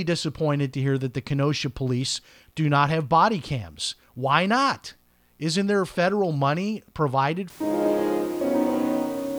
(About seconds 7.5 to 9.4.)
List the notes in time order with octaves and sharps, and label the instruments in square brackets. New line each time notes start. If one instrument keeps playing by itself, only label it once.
[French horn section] D#2 C#3 F3 G#3 [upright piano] D#4
[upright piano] F4
D#4
[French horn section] D#3 F#3 B3 [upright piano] C#4
[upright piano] D#4
C#4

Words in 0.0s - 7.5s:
disappointed to hear that the Kenosha police do not have body cams. Why not? Isn't there federal money provided